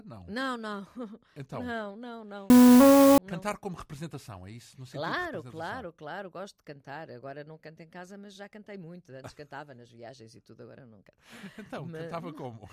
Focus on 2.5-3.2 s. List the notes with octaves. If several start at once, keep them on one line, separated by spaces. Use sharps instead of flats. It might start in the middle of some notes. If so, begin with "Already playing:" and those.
Already playing: B3
C#4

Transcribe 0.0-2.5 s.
Não. Não, não. Então, Não, não, não.